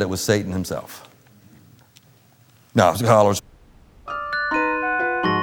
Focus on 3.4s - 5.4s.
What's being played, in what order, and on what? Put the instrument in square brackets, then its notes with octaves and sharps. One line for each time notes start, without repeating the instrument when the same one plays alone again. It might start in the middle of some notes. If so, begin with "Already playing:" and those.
[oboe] D5 [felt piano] D#6 F6
[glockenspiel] F#6 A6
[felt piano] D#4 B4 [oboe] A#5 [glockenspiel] C6 D#7
[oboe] F#5
[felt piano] F4 B4
[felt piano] G#2 F3 F#4 [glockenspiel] C6 C#6 A#6